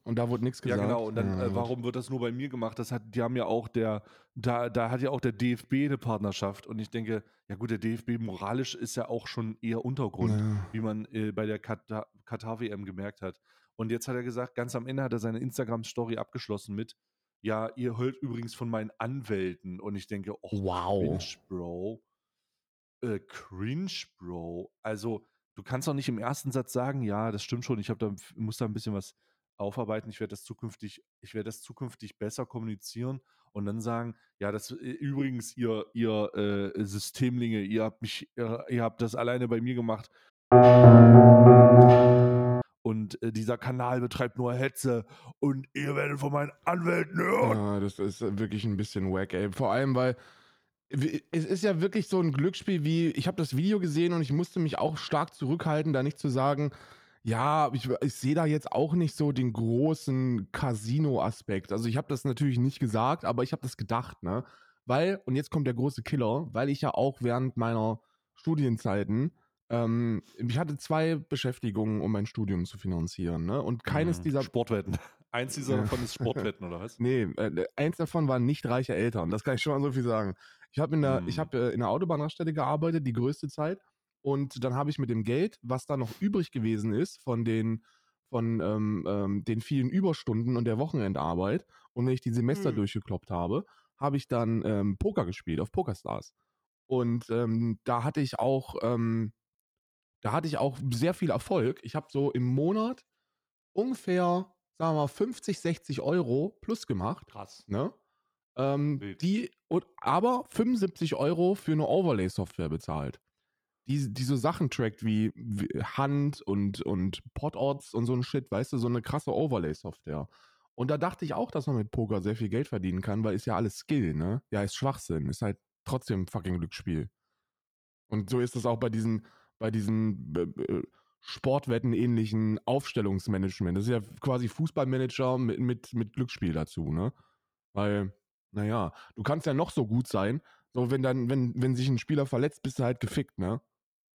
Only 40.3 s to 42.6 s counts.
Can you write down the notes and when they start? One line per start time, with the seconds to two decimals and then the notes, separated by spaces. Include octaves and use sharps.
40.52 B2
40.83 A#2
41.14 B2
41.46 B2
41.77 B2